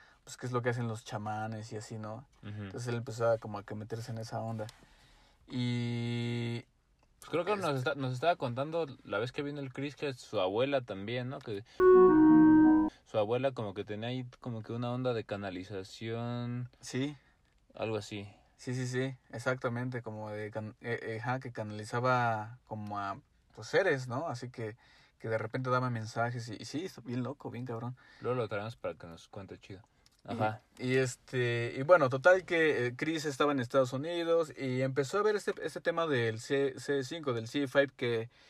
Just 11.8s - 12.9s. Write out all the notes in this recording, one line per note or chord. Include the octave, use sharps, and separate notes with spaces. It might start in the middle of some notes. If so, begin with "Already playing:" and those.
Already playing: F#4
F#3 B3
C#3 D#4
E3 A#3
A#2
G#3 B3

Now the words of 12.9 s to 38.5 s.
su abuela como que tenía ahí como que una onda de canalización, Sí, algo así. Sí, sí, sí, exactamente, como de, eh, eh, ajá, que canalizaba como a, pues, seres, ¿no? Así que, que de repente daba mensajes y, y sí, está bien loco, bien cabrón. Luego lo traemos para que nos cuente chido. Ajá. Y, y este, y bueno, total que eh, Chris estaba en Estados Unidos y empezó a ver este, este tema del C, C5, del C5 que,